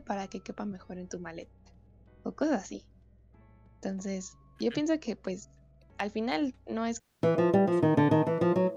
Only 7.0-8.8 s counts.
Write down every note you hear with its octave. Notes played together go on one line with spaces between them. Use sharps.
E3
F3
G3
F3
D#3
D3
D#3
E3
F3
F#3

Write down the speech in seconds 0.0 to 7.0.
para que quepa mejor en tu maleta. O cosas así. Entonces, yo pienso que, pues, al final no es